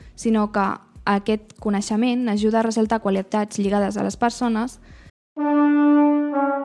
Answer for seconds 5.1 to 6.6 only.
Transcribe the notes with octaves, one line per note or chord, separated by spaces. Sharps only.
D4
C#4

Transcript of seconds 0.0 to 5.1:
sinó que aquest coneixement ajuda a ressaltar qualitats lligades a les persones